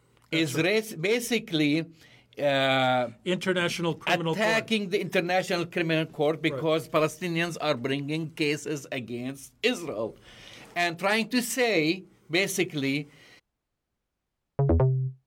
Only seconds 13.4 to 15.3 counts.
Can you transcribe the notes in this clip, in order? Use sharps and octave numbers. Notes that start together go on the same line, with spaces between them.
C#3
E2
C3